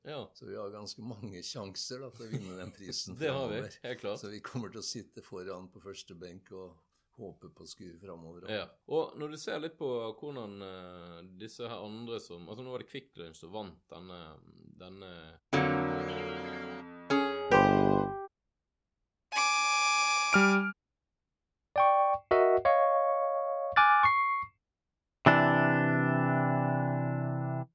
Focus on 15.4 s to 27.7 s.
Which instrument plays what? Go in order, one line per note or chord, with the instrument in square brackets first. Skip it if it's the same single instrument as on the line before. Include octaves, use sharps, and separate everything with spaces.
[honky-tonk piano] F2 [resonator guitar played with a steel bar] D3 F#3 A#3
[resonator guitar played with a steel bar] C#4 G#4
[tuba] G1 [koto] G4 [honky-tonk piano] B4 C5
[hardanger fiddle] G#5 D6
[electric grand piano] G3 F6 D7
[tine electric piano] D5 G5 C#6
F#4 A#4 D#5 E5 F#5
C#5 D#5 F5 C#6
G#5 D6 F6 F#6 A6
C#6 C7
[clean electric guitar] C3 E3 D4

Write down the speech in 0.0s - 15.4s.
Ja, Så vi har ganske mange sjanser da, til å vinne den prisen det har vi. Helt klart. Så vi kommer til å sitte foran på første benk og håpe på skue framover. Ja. Og når du ser litt på hvordan uh, disse her andre som Altså nå var det Kvikk Lunsj som vant denne, denne